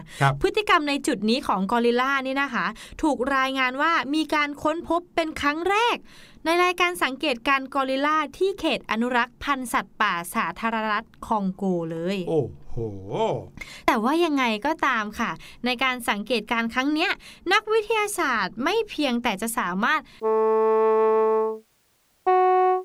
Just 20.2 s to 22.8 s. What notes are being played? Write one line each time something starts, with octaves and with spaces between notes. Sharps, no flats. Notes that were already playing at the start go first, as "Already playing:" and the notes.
A3
F#4